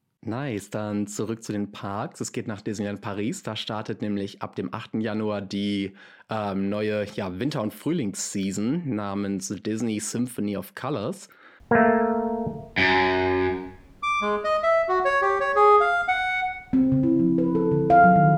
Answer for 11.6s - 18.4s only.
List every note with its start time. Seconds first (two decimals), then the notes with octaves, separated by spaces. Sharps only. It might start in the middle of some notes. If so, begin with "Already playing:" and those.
11.71 A3 A#3
12.78 F#2
14.03 D6
14.21 G#3
14.44 D#5
14.63 E5
14.88 F#4
15.05 C#5
15.22 G4
15.40 C#5
15.56 G#4
15.81 F5
16.08 F#5
16.73 C4
16.92 C#3
17.03 E4
17.19 F3
17.38 B4
17.55 A4
17.72 D3
17.90 F5
18.04 F#3
18.16 D#3